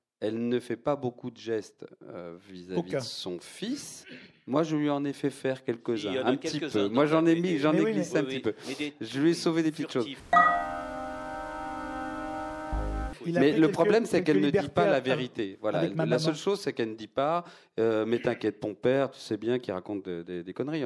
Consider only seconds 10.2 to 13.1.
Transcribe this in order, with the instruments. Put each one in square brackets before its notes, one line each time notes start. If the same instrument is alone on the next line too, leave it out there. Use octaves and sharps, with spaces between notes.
[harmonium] C4 D4 D#4 [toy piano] F5 D#6
[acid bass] G#1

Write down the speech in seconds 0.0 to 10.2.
elle ne fait pas beaucoup de gestes euh, vis-à-vis de son fils. Moi, je lui en ai fait faire quelques-uns, un petit peu. Moi, j'en ai mis, j'en ai glissé un petit peu. je lui ai sauvé des petites choses.